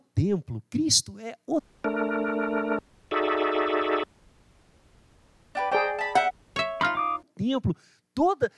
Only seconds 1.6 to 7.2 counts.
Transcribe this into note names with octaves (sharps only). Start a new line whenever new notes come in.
A3 D4 A#4
D#4 F#4 G#4 A4 D5 E5
D4 G4 B4
G#4 C5 D5 G5 A#5
A5 B5
E5 F#5 G6
C#5 E5
D#4 F4 B5 C6 F6
F5 D6 D#6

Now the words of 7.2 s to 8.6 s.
templo, toda